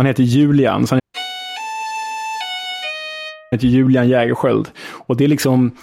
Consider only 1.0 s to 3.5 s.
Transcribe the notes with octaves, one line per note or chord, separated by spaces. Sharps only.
F#5
A5
F#5
D#5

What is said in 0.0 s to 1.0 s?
han heter Julian, så han